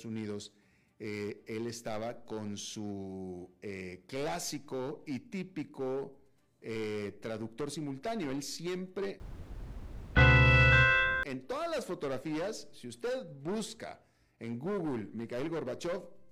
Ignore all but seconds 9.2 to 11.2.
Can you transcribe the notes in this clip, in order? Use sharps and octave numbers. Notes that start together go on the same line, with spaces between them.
C#2 B2 C5 E5 B5 F#6
C6 G6